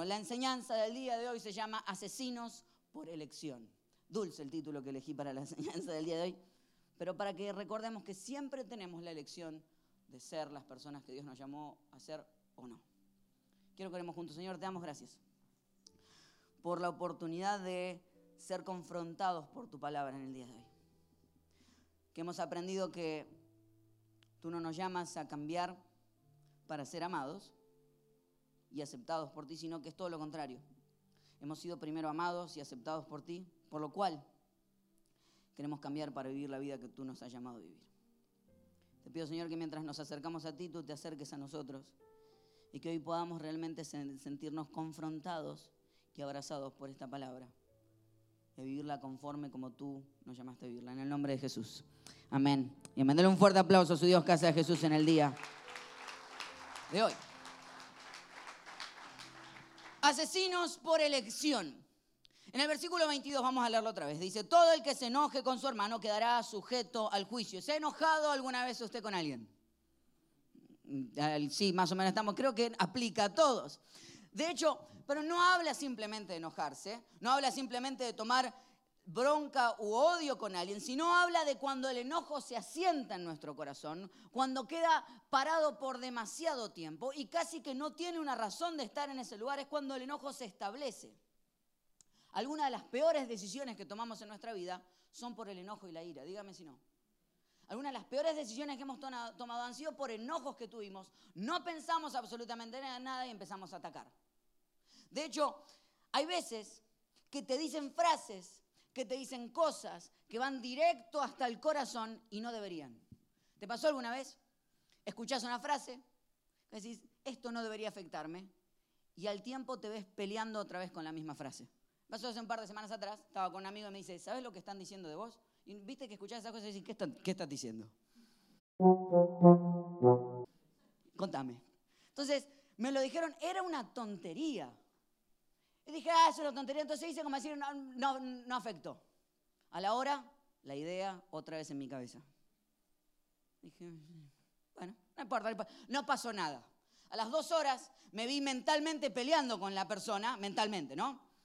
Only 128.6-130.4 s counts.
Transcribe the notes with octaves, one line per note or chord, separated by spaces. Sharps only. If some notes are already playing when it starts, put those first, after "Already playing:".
F#3
F3
F3
B2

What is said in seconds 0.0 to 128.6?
La enseñanza del día de hoy se llama Asesinos por elección. Dulce el título que elegí para la enseñanza del día de hoy, pero para que recordemos que siempre tenemos la elección de ser las personas que Dios nos llamó a ser o no. Quiero que oremos juntos. Señor, te damos gracias. por la oportunidad de ser confrontados por tu palabra en el día de hoy. Que hemos aprendido que tú no nos llamas a cambiar para ser amados y aceptados por ti, sino que es todo lo contrario. Hemos sido primero amados y aceptados por ti, por lo cual queremos cambiar para vivir la vida que tú nos has llamado a vivir. Te pido, Señor, que mientras nos acercamos a ti, tú te acerques a nosotros y que hoy podamos realmente sentirnos confrontados y abrazados por esta palabra y vivirla conforme como tú nos llamaste a vivirla. En el nombre de Jesús. Amén. Y amén. un fuerte aplauso a su Dios, Casa de Jesús, en el día de hoy. Asesinos por elección. En el versículo 22 vamos a leerlo otra vez. Dice, todo el que se enoje con su hermano quedará sujeto al juicio. ¿Se ha enojado alguna vez usted con alguien? Sí, más o menos estamos, creo que aplica a todos. De hecho, pero no habla simplemente de enojarse, no habla simplemente de tomar bronca u odio con alguien, sino habla de cuando el enojo se asienta en nuestro corazón, cuando queda parado por demasiado tiempo y casi que no tiene una razón de estar en ese lugar, es cuando el enojo se establece. Algunas de las peores decisiones que tomamos en nuestra vida son por el enojo y la ira, dígame si no. Algunas de las peores decisiones que hemos tomado han sido por enojos que tuvimos. No pensamos absolutamente nada y empezamos a atacar. De hecho, hay veces que te dicen frases, que te dicen cosas que van directo hasta el corazón y no deberían. ¿Te pasó alguna vez? Escuchás una frase, que decís, esto no debería afectarme, y al tiempo te ves peleando otra vez con la misma frase. Pasó hace un par de semanas atrás, estaba con un amigo y me dice, ¿sabes lo que están diciendo de vos? Y viste que escuchás esas cosas y decís, ¿qué, estás diciendo?